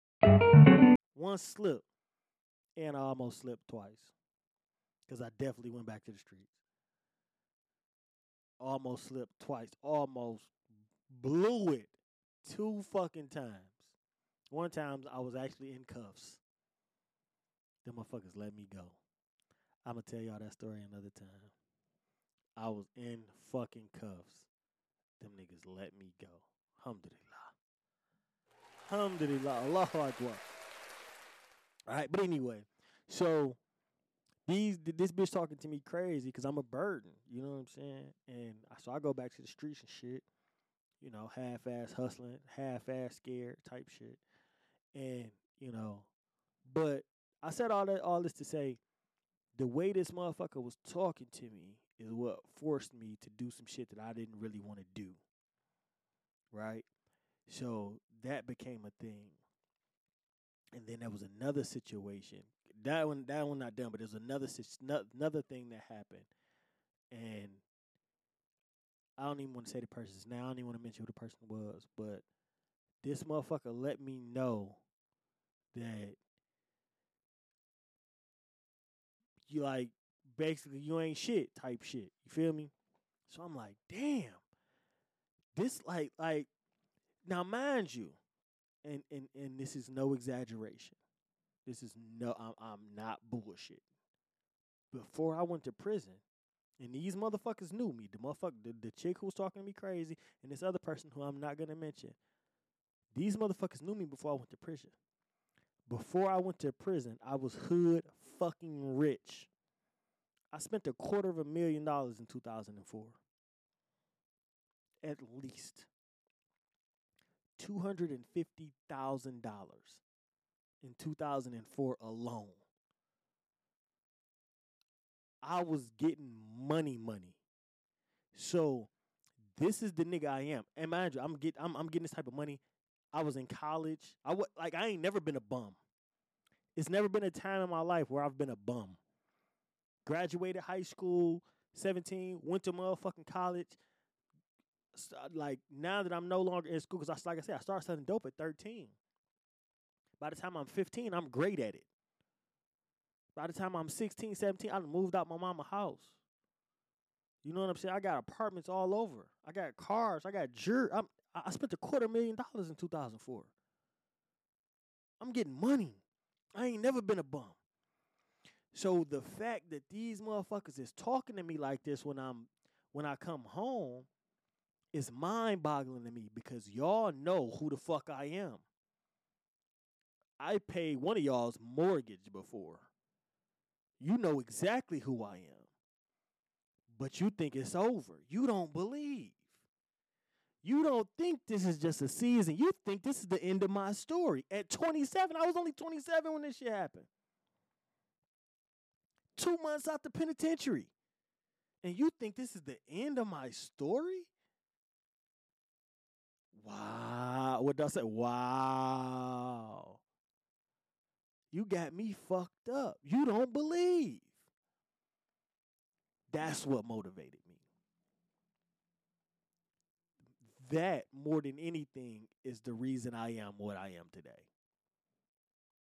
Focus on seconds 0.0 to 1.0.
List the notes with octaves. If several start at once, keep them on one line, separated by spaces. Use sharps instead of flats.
G2 G#4 E5
A#4
D3 A3
F#3 C4 F#4 G#4 A4 C#5
B3 D4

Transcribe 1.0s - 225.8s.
One slip, and I almost slipped twice. Because I definitely went back to the streets. Almost slipped twice. Almost blew it two fucking times. One time I was actually in cuffs. Them motherfuckers let me go. I'm to tell y'all that story another time. I was in fucking cuffs. Them niggas let me go. Alhamdulillah. Alhamdulillah. Allahu Akbar. All right, but anyway, so these this bitch talking to me crazy because I'm a burden. You know what I'm saying? And so I go back to the streets and shit. You know, half ass hustling, half ass scared type shit. And you know, but I said all that all this to say, the way this motherfucker was talking to me is what forced me to do some shit that I didn't really want to do. Right? So that became a thing. And then there was another situation. That one, that one not done, but there's another another thing that happened, and I don't even want to say the person's name. I don't even want to mention who the person was, but this motherfucker let me know that you like basically you ain't shit type shit. You feel me? So I'm like, damn. This like like now mind you, and and and this is no exaggeration. This is no I'm I'm not bullshit. Before I went to prison, and these motherfuckers knew me. The motherfucker the, the chick who was talking to me crazy, and this other person who I'm not gonna mention. These motherfuckers knew me before I went to prison. Before I went to prison, I was hood fucking rich. I spent a quarter of a million dollars in 2004. At least $250,000 in 2004 alone. I was getting money, money. So this is the nigga I am. And mind you, I'm get I'm, I'm getting this type of money. I was in college. I was like I ain't never been a bum. It's never been a time in my life where I've been a bum. Graduated high school, 17, went to motherfucking college. So, uh, like now that I'm no longer in school, because I like I said, I started selling dope at 13. By the time I'm 15, I'm great at it. By the time I'm 16, 17, I moved out my mama house. You know what I'm saying? I got apartments all over. I got cars. I got jewelry. I'm, I spent a quarter million dollars in 2004. I'm getting money. I ain't never been a bum. So the fact that these motherfuckers is talking to me like this when I'm when I come home is mind-boggling to me because y'all know who the fuck I am. I paid one of y'all's mortgage before. You know exactly who I am. But you think it's over. You don't believe. You don't think this is just a season. You think this is the end of my story. At 27, I was only 27 when this shit happened. Two months out the penitentiary. And you think this is the end of my story? Wow. What does I say? Wow. You got me fucked up. You don't believe. That's what motivated me. That, more than anything, is the reason I am what I am today.